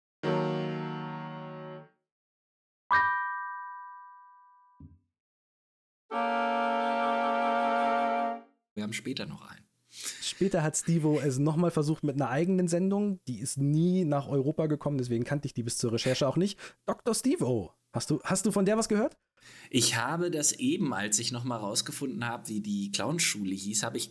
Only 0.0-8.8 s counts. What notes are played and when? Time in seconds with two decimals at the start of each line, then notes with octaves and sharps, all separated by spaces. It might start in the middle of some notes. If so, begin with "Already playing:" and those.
0.23 D#3 F#3 A#3 G4 A4
2.91 B5 D6 G6 A#6
6.12 A#3 C#4 G4 A4